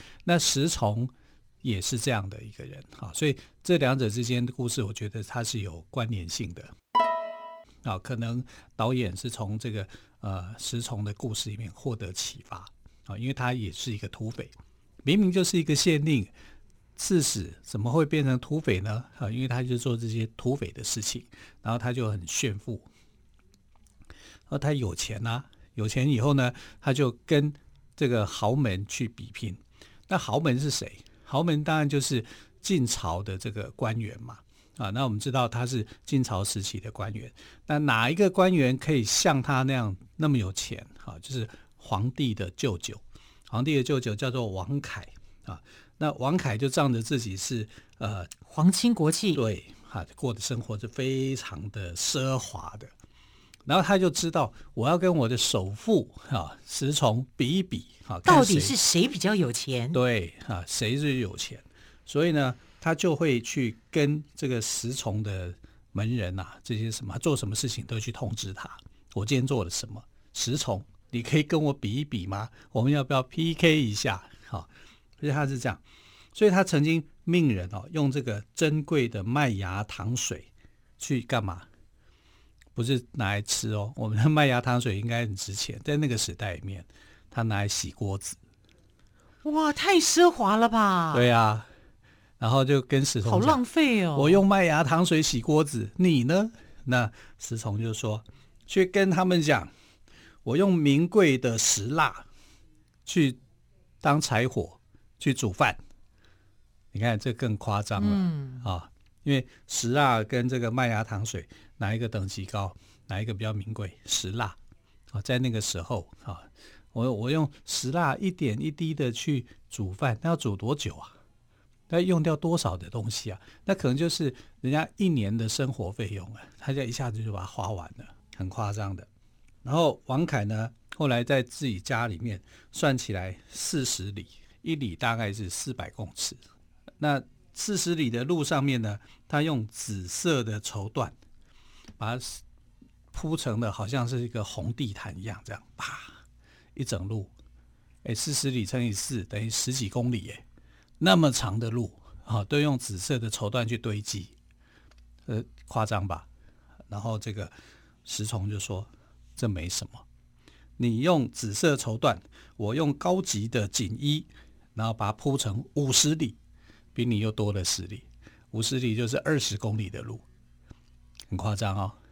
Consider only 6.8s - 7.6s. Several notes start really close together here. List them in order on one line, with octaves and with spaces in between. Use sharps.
B5 E5 D#5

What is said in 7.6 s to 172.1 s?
啊。可能导演是从这个呃石崇的故事里面获得启发啊，因为他也是一个土匪，明明就是一个县令、刺史，怎么会变成土匪呢？啊，因为他就做这些土匪的事情，然后他就很炫富，然后他有钱呐、有钱以后呢，他就跟这个豪门去比拼。那豪门是谁？豪门当然就是晋朝的这个官员嘛，啊，那我们知道他是晋朝时期的官员，那哪一个官员可以像他那样那么有钱？啊，就是皇帝的舅舅，皇帝的舅舅叫做王恺啊，那王恺就仗着自己是呃皇亲国戚，对，啊，过的生活是非常的奢华的。然后他就知道，我要跟我的首富啊石崇比一比啊，到底是谁比较有钱？对啊，谁最有钱？所以呢，他就会去跟这个石崇的门人呐、啊，这些什么做什么事情都去通知他。我今天做了什么？石崇，你可以跟我比一比吗？我们要不要 PK 一下？好，所以他是这样，所以他曾经命人哦，用这个珍贵的麦芽糖水去干嘛？不是拿来吃哦，我们的麦芽糖水应该很值钱，在那个时代里面，他拿来洗锅子。哇，太奢华了吧？对啊，然后就跟石崇好浪费哦，我用麦芽糖水洗锅子，你呢？那石崇就说，去跟他们讲，我用名贵的石蜡去当柴火去煮饭。你看这更夸张了，嗯啊，因为石蜡跟这个麦芽糖水哪一个等级高，哪一个比较名贵？石蜡啊，在那个时候啊，我我用石蜡一点一滴的去煮饭，那要煮多久啊？那用掉多少的东西啊？那可能就是人家一年的生活费用啊，他就一下子就把它花完了，很夸张的。然后王凯呢，后来在自己家里面算起来四十里，一里大概是四百公尺。那四十里的路上面呢，他用紫色的绸缎把它铺成的，好像是一个红地毯一样，这样啪一整路，哎，四十里乘以四等于十几公里，哎。那么长的路啊，都用紫色的绸缎去堆积，呃，夸张吧？然后这个石崇就说：“这没什么，你用紫色绸缎，我用高级的锦衣，然后把它铺成五十里，比你又多了十里，五十里就是二十公里的路，很夸张哦。